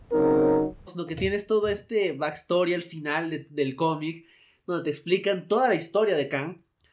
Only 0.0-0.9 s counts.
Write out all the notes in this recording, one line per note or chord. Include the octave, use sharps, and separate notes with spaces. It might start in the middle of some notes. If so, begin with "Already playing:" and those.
C#3 F#3 C4 D#4 A#4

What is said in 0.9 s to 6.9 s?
Sino que tienes todo este backstory al final del cómic, donde te explican toda la historia de Kang.